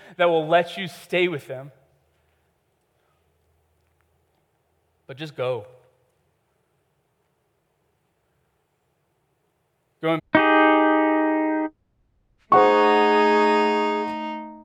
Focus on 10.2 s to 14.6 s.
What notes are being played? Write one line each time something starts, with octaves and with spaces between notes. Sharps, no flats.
D#4 G4 G#4
A3 D#4 G#4 C5 F#5 C#6